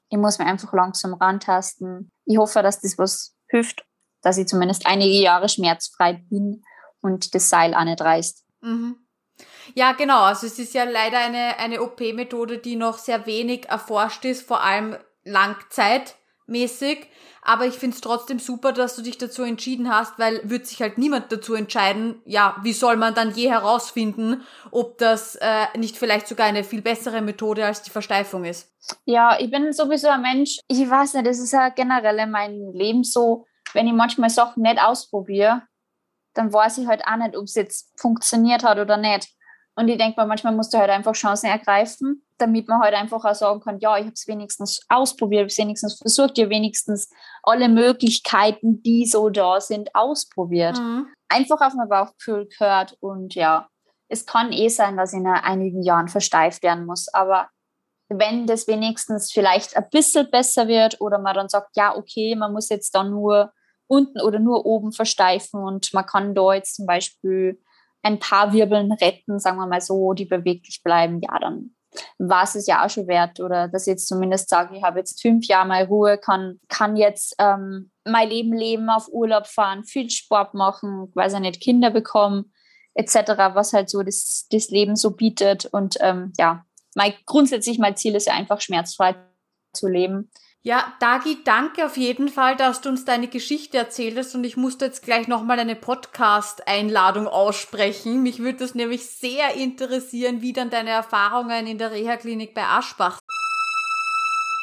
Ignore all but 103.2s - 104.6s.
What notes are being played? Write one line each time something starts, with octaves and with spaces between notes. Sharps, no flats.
E6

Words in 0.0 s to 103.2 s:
Ich muss mich einfach langsam rantasten. Ich hoffe, dass das was hilft, dass ich zumindest einige Jahre schmerzfrei bin und das Seil auch nicht reißt. Mhm. Ja, genau. Also es ist ja leider eine, eine OP-Methode, die noch sehr wenig erforscht ist, vor allem langzeitmäßig. Aber ich finde es trotzdem super, dass du dich dazu entschieden hast, weil wird sich halt niemand dazu entscheiden, ja, wie soll man dann je herausfinden, ob das äh, nicht vielleicht sogar eine viel bessere Methode als die Versteifung ist. Ja, ich bin sowieso ein Mensch, ich weiß nicht, das ist ja generell in meinem Leben so, wenn ich manchmal Sachen nicht ausprobiere, dann weiß ich halt auch nicht, ob es jetzt funktioniert hat oder nicht. Und ich denke mal, manchmal musst du halt einfach Chancen ergreifen, damit man halt einfach auch sagen kann, ja, ich habe es wenigstens ausprobiert, ich habe es wenigstens versucht, ja wenigstens alle Möglichkeiten, die so da sind, ausprobiert. Mhm. Einfach auf mein Bauchgefühl gehört und ja, es kann eh sein, dass ich in einigen Jahren versteift werden muss, aber wenn das wenigstens vielleicht ein bisschen besser wird oder man dann sagt, ja, okay, man muss jetzt dann nur unten oder nur oben versteifen und man kann da jetzt zum Beispiel ein paar Wirbeln retten, sagen wir mal so, die beweglich bleiben, ja, dann war es es ja auch schon wert. Oder dass ich jetzt zumindest sage, ich habe jetzt fünf Jahre mal Ruhe, kann, kann jetzt ähm, mein Leben leben, auf Urlaub fahren, viel Sport machen, weiß ich nicht, Kinder bekommen, etc., was halt so das, das Leben so bietet. Und ähm, ja, mein, grundsätzlich mein Ziel ist ja einfach schmerzfrei zu leben. Ja, Dagi, danke auf jeden Fall, dass du uns deine Geschichte erzählt hast und ich musste jetzt gleich nochmal eine Podcast-Einladung aussprechen. Mich würde das nämlich sehr interessieren, wie dann deine Erfahrungen in der Reha-Klinik bei Aschbach